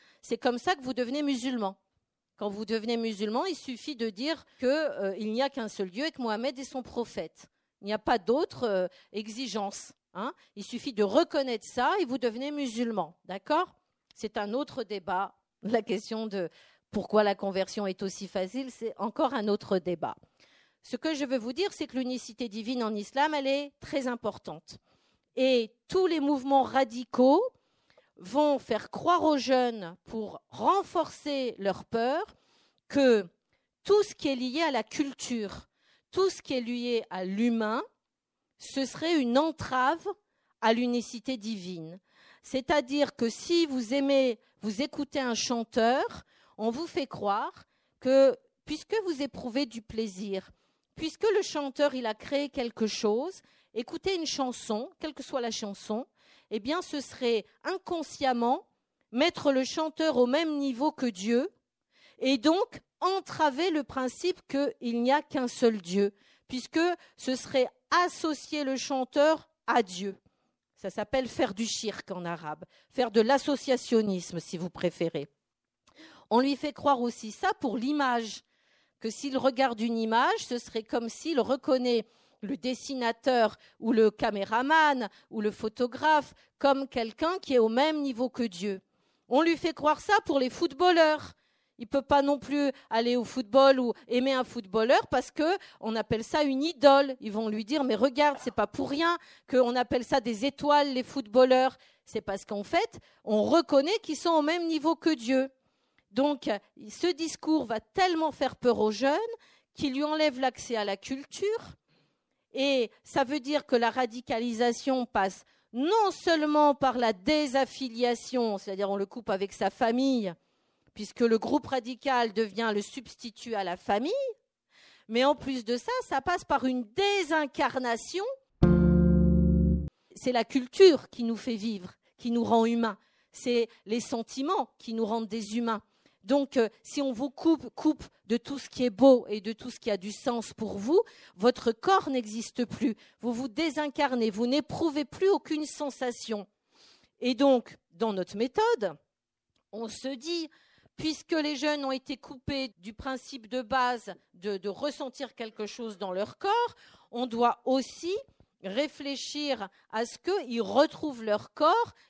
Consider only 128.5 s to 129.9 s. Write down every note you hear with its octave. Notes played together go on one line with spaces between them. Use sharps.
D2 F3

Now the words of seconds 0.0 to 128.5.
c'est comme ça que vous devenez musulman. Quand vous devenez musulman, il suffit de dire qu'il euh, n'y a qu'un seul Dieu et que Mohamed est son prophète. Il n'y a pas d'autre euh, exigence. Hein il suffit de reconnaître ça et vous devenez musulman. D'accord? C'est un autre débat, la question de pourquoi la conversion est aussi facile, c'est encore un autre débat. Ce que je veux vous dire, c'est que l'unicité divine en islam, elle est très importante. Et tous les mouvements radicaux vont faire croire aux jeunes, pour renforcer leur peur, que tout ce qui est lié à la culture, tout ce qui est lié à l'humain, ce serait une entrave à l'unicité divine. C'est-à-dire que si vous aimez, vous écoutez un chanteur, on vous fait croire que puisque vous éprouvez du plaisir, puisque le chanteur il a créé quelque chose, écouter une chanson, quelle que soit la chanson, eh bien ce serait inconsciemment mettre le chanteur au même niveau que Dieu et donc entraver le principe qu'il n'y a qu'un seul Dieu, puisque ce serait associer le chanteur à Dieu. Ça s'appelle faire du shirk en arabe, faire de l'associationnisme si vous préférez. On lui fait croire aussi ça pour l'image, que s'il regarde une image, ce serait comme s'il reconnaît le dessinateur ou le caméraman ou le photographe comme quelqu'un qui est au même niveau que Dieu. On lui fait croire ça pour les footballeurs. Il ne peut pas non plus aller au football ou aimer un footballeur parce que on appelle ça une idole. Ils vont lui dire mais regarde, c'est pas pour rien qu'on appelle ça des étoiles les footballeurs. C'est parce qu'en fait, on reconnaît qu'ils sont au même niveau que Dieu. Donc, ce discours va tellement faire peur aux jeunes qu'il lui enlève l'accès à la culture. Et ça veut dire que la radicalisation passe non seulement par la désaffiliation, c'est-à-dire on le coupe avec sa famille, puisque le groupe radical devient le substitut à la famille, mais en plus de ça, ça passe par une désincarnation.